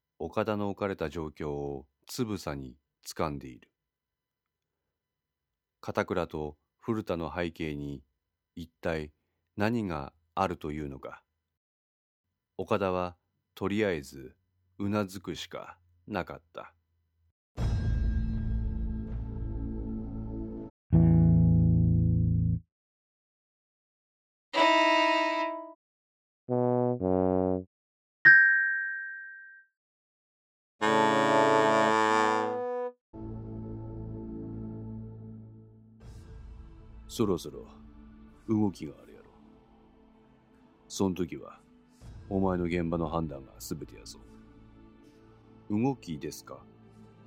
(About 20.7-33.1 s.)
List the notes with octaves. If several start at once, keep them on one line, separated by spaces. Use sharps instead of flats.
A1 E2 E3
D#4 E4
B2
F#2
G6 G#6 A#6
A2 C#3 A3 D4
B3